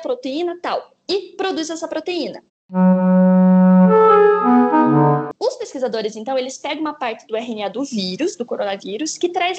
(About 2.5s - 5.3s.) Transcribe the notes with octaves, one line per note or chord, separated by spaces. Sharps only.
F#3
F#3
A4
G#4
B3
D#4
D3